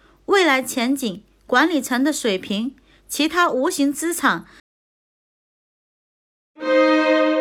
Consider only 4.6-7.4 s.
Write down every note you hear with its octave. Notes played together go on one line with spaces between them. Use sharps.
D#4 C5 D#5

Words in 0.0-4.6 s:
未来前景、管理层的水平、其他无形资产